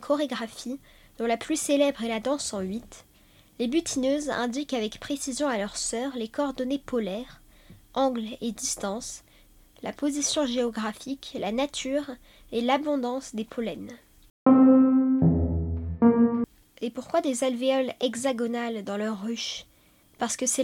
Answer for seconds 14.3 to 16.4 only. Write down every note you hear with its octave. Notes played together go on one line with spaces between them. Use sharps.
C4
E2
A#3